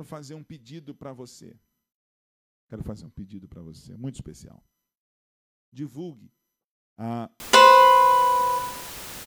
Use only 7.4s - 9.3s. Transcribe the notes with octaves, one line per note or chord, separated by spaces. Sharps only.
B4 C5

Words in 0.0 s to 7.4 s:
fazer um pedido para você. Quero fazer um pedido para você, muito especial. Divulgue a